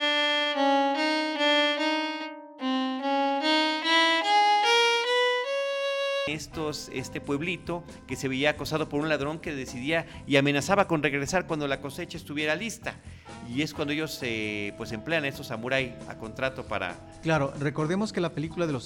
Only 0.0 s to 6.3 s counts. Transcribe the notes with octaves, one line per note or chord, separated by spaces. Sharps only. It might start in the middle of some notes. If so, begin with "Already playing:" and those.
Already playing: D4
C#4
D#4
D4
D#4
C4
C#4
D#4
E4
G#4
A#4
B4
C#5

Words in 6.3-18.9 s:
estos, este pueblito que se veía acosado por un ladrón que decidía y amenazaba con regresar cuando la cosecha estuviera lista. Y es cuando ellos eh, pues emplean a estos samurái a contrato para... Claro, recordemos que la película de los